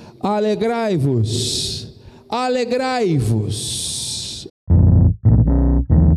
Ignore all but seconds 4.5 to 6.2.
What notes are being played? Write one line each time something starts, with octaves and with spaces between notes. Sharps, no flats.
A1 F2
B1 A2
B1 F3 C#4
A#1 D#2 D#3 E3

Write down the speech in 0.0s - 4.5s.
alegrai-vos, alegrai-vos.